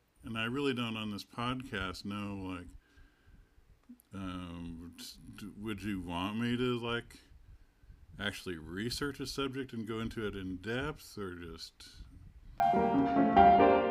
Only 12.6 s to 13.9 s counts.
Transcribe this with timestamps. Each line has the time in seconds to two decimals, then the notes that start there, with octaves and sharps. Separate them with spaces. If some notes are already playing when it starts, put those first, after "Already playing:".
Already playing: F5 G5
12.73 G3 A#3
12.94 C#3
13.16 F3 A3 C#4
13.36 G3 F5 G5
13.58 A#3 D4 G4 C5